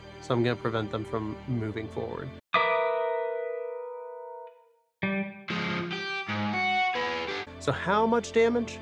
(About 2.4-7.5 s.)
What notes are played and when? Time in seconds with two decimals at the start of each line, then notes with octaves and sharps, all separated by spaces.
2.54 A#4 B4 E5 D6 D#6
5.03 G3
5.50 F3 G#3
5.92 G4
6.28 G#2
6.53 F#4
6.95 G#4 B4
7.29 G4 A4